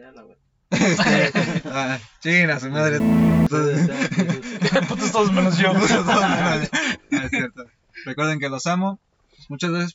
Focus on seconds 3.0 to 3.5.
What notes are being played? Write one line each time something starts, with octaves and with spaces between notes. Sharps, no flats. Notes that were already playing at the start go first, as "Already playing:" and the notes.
Already playing: E2 E3 A3